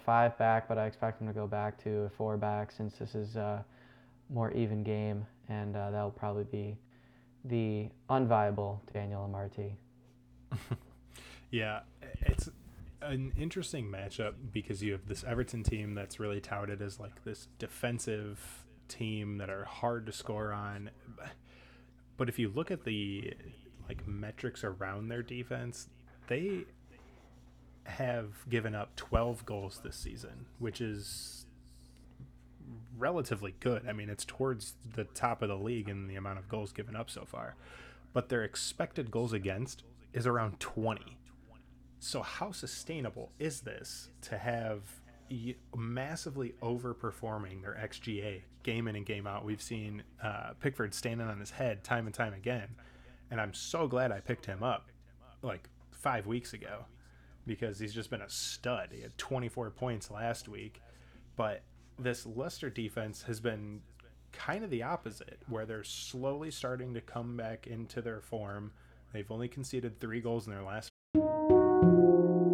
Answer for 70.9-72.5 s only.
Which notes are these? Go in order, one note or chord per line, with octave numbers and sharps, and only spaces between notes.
D#4
F#4
F3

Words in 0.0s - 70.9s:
five back, but I expect him to go back to a four back since this is a more even game, and uh, that'll probably be the unviable Daniel Amartey. Yeah, it's an interesting matchup because you have this Everton team that's really touted as like this defensive team that are hard to score on. But if you look at the like metrics around their defense, they have given up 12 goals this season, which is relatively good. I mean, it's towards the top of the league in the amount of goals given up so far. But their expected goals against is around 20. So how sustainable is this to have massively overperforming their XGA game in and game out? We've seen uh, Pickford standing on his head time and time again, and I'm so glad I picked him up like five weeks ago because he's just been a stud. He had 24 points last week, but this Leicester defense has been kind of the opposite, where they're slowly starting to come back into their form. They've only conceded three goals in their last